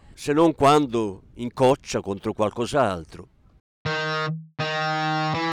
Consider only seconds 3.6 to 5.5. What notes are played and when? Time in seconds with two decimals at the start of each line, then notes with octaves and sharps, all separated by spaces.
3.86 D#3
4.60 D#3
5.34 E3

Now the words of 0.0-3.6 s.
se non quando incoccia contro qualcos'altro.